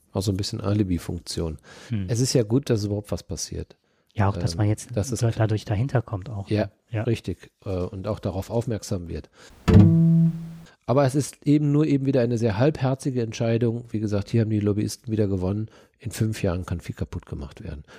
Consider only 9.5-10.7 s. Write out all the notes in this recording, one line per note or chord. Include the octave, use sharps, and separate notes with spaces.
F2
G#2
E3